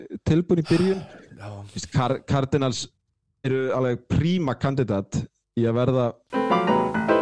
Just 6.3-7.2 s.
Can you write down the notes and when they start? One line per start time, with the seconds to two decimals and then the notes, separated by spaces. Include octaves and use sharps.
6.33 A3 C4 B4
6.50 F3 F#3 A3 F5 B5 D6
6.67 D#2 C3 F#3 G#3 B4 A#5
6.94 A1 F#6
7.08 A3 D#4 E4 G4 B4 C5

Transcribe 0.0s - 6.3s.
tilbúin í byrjun Car Cardinals eru alveg príma kandidat í að verða